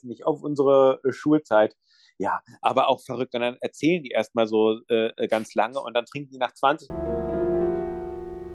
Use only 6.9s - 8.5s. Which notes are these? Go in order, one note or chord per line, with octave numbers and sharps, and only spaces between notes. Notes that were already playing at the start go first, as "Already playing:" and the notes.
Already playing: D2 F3 E4 F#4
A#3
E4
F3 F4
G4
F#4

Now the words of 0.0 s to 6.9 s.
nicht, auf unsere Schulzeit. Ja, aber auch verrückt. Und dann erzählen die erstmal so äh, ganz lange und dann trinken die nach 20